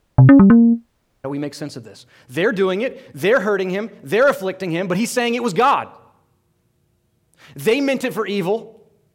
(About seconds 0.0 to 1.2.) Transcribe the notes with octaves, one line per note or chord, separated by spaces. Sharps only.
C3
C#4
G3
A#3